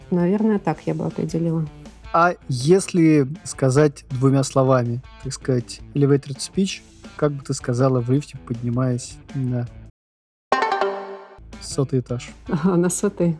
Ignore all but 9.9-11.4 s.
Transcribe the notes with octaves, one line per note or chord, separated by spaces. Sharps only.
C4
A4
G4
G3